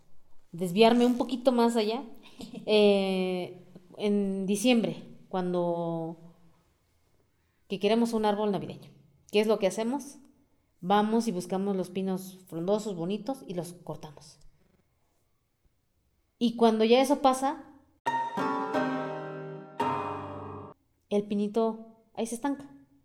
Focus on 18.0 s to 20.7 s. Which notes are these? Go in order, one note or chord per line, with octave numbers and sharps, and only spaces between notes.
A#5
G3 C#4 A4
D#3 F#3 G3 C4 D#4
C#2 G2 D3 G#4 A#5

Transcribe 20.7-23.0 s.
el pinito ahí se estanca.